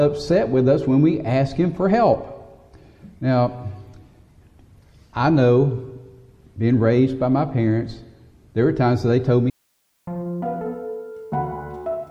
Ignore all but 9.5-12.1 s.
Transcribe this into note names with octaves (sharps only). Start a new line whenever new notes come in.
F3
B3 B4 F5
A4
D2 F#5 B5
E5